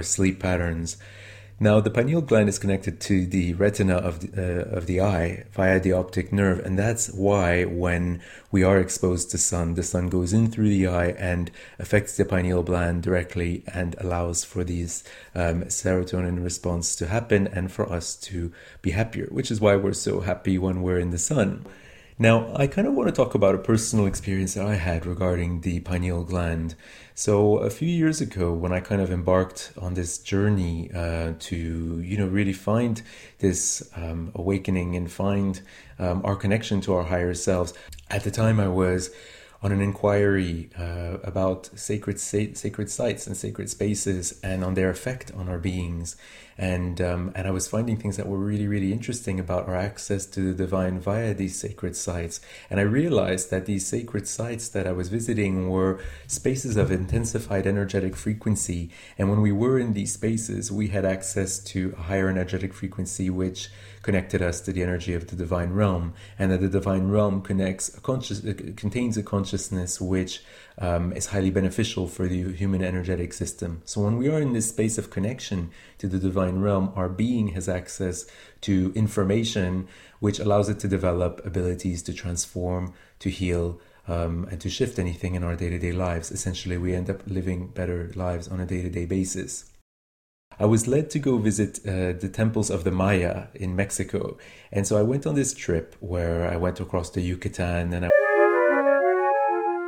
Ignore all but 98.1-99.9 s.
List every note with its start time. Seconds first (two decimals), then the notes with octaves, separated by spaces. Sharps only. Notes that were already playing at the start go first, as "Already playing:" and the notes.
Already playing: C#5 D5
98.19 G#4
98.35 F4
98.51 B4 D5
98.68 C#4
98.84 C#5 D5
98.99 F#4 F5
99.15 C#5 G#5
99.32 A4
99.48 F4
99.64 F4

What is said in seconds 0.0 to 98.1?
sleep patterns. Now, the pineal gland is connected to the retina of the, uh, of the eye via the optic nerve, and that's why when we are exposed to sun, the sun goes in through the eye and affects the pineal gland directly and allows for these um, serotonin response to happen and for us to be happier, which is why we're so happy when we're in the sun. Now, I kind of want to talk about a personal experience that I had regarding the pineal gland. So, a few years ago, when I kind of embarked on this journey uh, to, you know, really find this um, awakening and find um, our connection to our higher selves, at the time I was on an inquiry uh, about sacred sacred sites and sacred spaces and on their effect on our beings. And um, and I was finding things that were really really interesting about our access to the divine via these sacred sites. And I realized that these sacred sites that I was visiting were spaces of intensified energetic frequency. And when we were in these spaces we had access to a higher energetic frequency which connected us to the energy of the divine realm and that the divine realm connects a conscious uh, contains a consciousness which um, is highly beneficial for the human energetic system. So when we are in this space of connection to the divine realm, our being has access to information which allows it to develop abilities to transform, to heal, um, and to shift anything in our day to day lives. Essentially, we end up living better lives on a day to day basis. I was led to go visit uh, the temples of the Maya in Mexico. And so I went on this trip where I went across the Yucatan and I